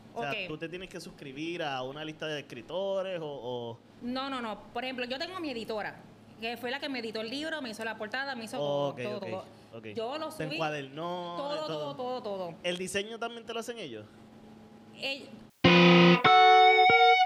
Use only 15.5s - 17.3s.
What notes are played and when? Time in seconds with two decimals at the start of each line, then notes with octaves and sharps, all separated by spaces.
15.65 F3 C4 B4
16.25 F#4 A4 F#5 E6
16.90 A#4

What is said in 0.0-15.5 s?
O sea, tú te tienes que suscribir a una lista de escritores o... o- No, no, no. Por ejemplo, yo tengo mi editora, que fue la que me editó el libro, me hizo la portada, me hizo todo. Yo lo Te subí. encuadernó, todo, todo. todo, todo. ¿El diseño también te lo hacen ellos? Eh,